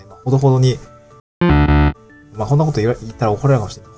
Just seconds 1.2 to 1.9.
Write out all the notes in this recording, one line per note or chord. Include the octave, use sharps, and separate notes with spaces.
F3
D2 D3
D2 D3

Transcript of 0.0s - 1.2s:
まあほどほどに